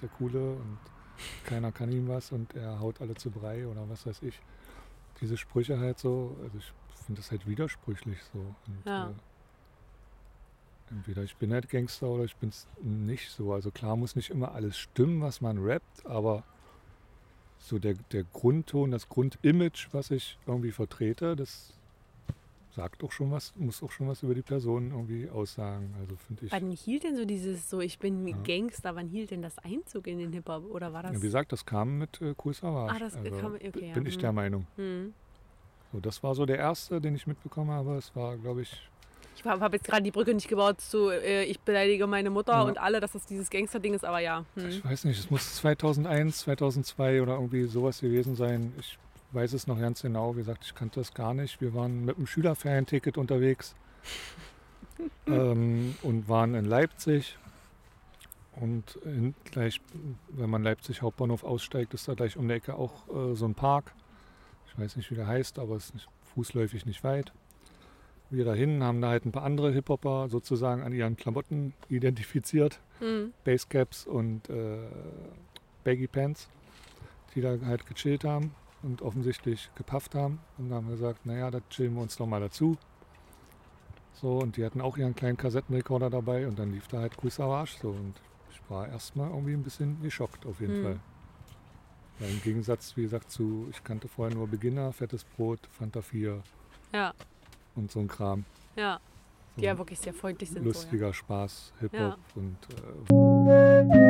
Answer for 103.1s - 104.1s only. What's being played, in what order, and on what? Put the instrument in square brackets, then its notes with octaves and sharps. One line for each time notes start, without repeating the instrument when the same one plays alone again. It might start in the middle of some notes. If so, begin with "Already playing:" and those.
Already playing: [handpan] A#2 F#3 C#4
[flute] C#5
F5
[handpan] G#3 C4 [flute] D#5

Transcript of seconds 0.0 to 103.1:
der Coole und keiner kann ihm was und er haut alle zu Brei oder was weiß ich. Diese Sprüche halt so, also ich finde das halt widersprüchlich so. Und, Ja. äh, entweder ich bin halt Gangster oder ich bin es nicht so. Also klar muss nicht immer alles stimmen, was man rappt, aber so der, der Grundton, das Grundimage, was ich irgendwie vertrete, das sagt auch schon was, muss auch schon was über die Person irgendwie aussagen. Also finde ich. Wann hielt denn so dieses so, ich bin Ja. Gangster, wann hielt denn das Einzug in den Hip-Hop? Oder war das. Ja, wie gesagt, das kam mit äh, Kool Savas. Ah, das kam- okay, ja, Bin ich hm. der Meinung. Hm. So, das war so der erste, den ich mitbekommen habe. Es war, glaube ich, Ich habe jetzt gerade die Brücke nicht gebaut zu, äh, ich beleidige meine Mutter Ja. und alle, dass das dieses Gangster-Ding ist, aber ja. Hm. ich weiß nicht, es muss 2001, 2002 oder irgendwie sowas gewesen sein. Ich weiß es noch ganz genau. Wie gesagt, ich kannte das gar nicht. Wir waren mit einem Schülerferienticket unterwegs ähm, und waren in Leipzig. Und in, gleich, wenn man Leipzig Hauptbahnhof aussteigt, ist da gleich um die Ecke auch äh, so ein Park. Ich weiß nicht, wie der heißt, aber es ist nicht, fußläufig nicht weit. Wir dahin haben da halt ein paar andere Hip-Hopper sozusagen an ihren Klamotten identifiziert. Hm. Basecaps und äh, Baggy Pants, die da halt gechillt haben und offensichtlich gepafft haben. Und haben wir gesagt, naja, da chillen wir uns doch mal dazu. So, und die hatten auch ihren kleinen Kassettenrekorder dabei und dann lief da halt Savas so. Und ich war erstmal irgendwie ein bisschen geschockt auf jeden Hm. Fall. Weil Im Gegensatz, wie gesagt, zu, ich kannte vorher nur Beginner, fettes Brot, Fanta 4 Ja, und so ein Kram. ja. So Die ja wirklich sehr freundlich sind. lustiger Spaß, Hip-Hop Ja. und äh,